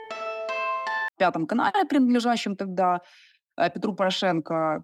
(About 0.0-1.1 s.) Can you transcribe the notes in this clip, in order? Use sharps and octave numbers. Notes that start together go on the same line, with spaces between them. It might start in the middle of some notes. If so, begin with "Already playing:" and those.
Already playing: A4
E5
C5
A5